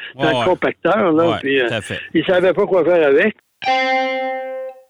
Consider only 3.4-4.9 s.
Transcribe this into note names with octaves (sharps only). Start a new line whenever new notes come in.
C5 G5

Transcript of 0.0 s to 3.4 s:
dans Ouais, le compacteur. Là, Ouais, puis, euh, ils savaient pas quoi faire avec.